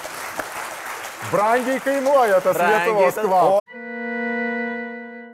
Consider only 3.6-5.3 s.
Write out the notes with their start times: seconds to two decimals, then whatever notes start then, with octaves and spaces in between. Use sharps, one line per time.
3.71 A#3 B4